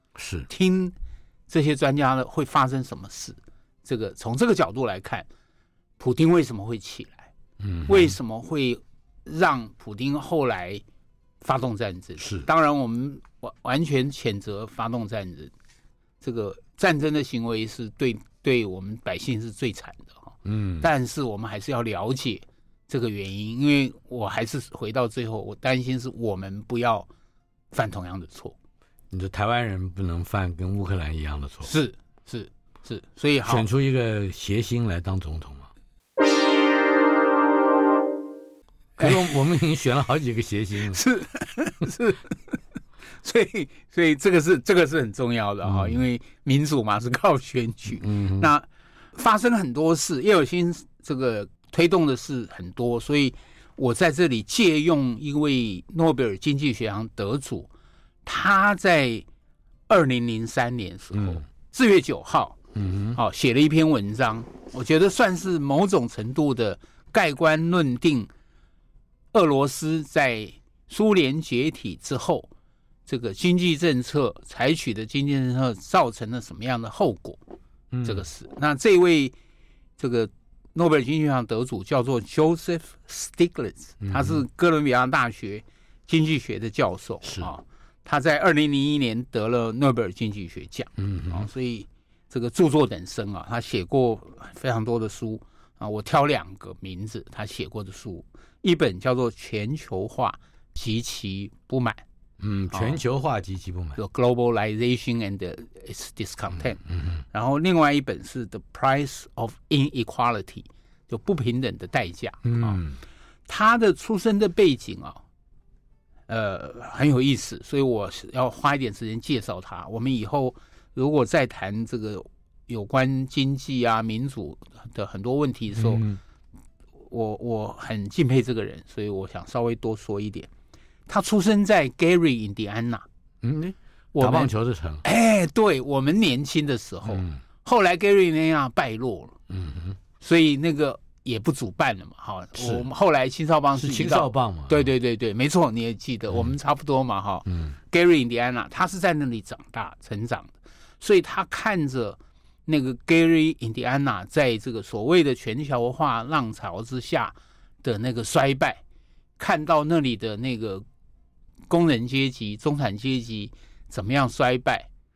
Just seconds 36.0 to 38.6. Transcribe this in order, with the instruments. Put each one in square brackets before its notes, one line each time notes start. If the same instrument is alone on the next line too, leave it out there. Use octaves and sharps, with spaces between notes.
[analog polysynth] D4 D#4 G4 A#4 C5